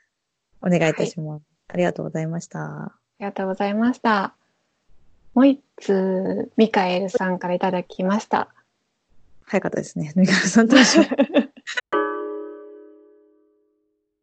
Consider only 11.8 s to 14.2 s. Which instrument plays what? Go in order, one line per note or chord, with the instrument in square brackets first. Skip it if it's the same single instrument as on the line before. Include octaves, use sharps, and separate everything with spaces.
[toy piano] D#4 F4 G#4 A#4 C#5 D5